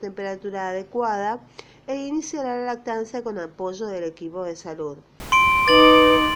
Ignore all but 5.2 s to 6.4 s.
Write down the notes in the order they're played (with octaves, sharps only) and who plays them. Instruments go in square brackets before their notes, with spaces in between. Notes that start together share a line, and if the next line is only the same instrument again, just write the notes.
[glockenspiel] C6 D7
[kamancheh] D#4 D6 [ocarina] B4 [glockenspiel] A6 F#7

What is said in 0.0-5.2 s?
temperatura adecuada e iniciará la lactancia con apoyo del equipo de salud.